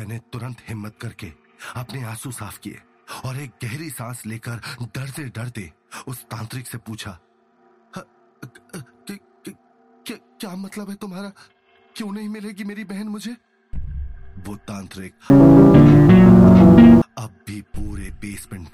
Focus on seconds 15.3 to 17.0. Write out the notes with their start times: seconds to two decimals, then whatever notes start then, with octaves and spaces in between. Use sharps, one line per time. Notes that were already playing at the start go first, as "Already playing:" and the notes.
Already playing: C#3 G3 C#4
15.40 E3
15.57 G3
15.74 A#1 D3
15.92 A#2
16.09 A#2 F#3
16.26 A#2
16.43 F#2
16.60 E3
16.78 A#3